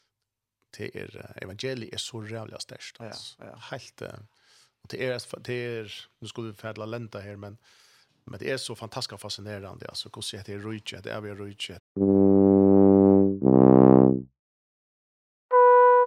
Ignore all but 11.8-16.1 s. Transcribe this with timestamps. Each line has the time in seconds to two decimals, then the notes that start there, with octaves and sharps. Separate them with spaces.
11.98 G2
13.42 C2
15.53 B4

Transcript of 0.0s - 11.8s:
Det är evangeliet är så jävla störst alltså. Ja, ja. Helt och det är det är nu ska vi färdla lenta här men men det är så fantastiskt fascinerande alltså hur ser det rutje det är vi rutje